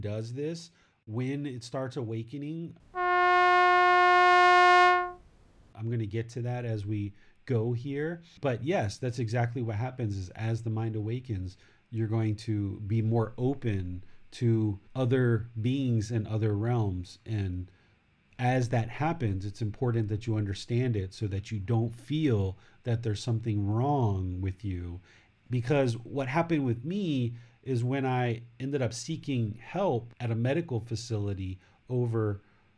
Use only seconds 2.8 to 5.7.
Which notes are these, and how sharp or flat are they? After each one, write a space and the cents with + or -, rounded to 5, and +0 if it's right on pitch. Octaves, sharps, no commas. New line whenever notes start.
F4 +45